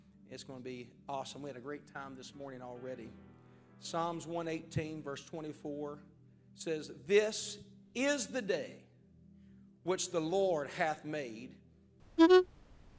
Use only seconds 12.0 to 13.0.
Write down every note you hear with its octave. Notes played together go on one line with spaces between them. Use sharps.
E4
F#4